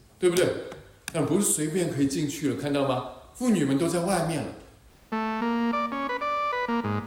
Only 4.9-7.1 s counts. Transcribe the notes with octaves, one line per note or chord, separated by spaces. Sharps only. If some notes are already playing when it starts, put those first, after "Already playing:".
A3
A#3
D5
C#4
B4
D5
B4
A#3
G#2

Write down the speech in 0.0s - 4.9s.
对不对？但不是随便可以进去了，看到吗？妇女们都在外面了。